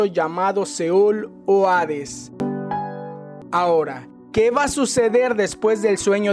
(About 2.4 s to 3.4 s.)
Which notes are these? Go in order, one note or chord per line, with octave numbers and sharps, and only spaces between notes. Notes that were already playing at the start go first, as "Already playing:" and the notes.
Already playing: D3 G3 B3
G#5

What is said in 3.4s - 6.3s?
Ahora, ¿qué va a suceder después del sueño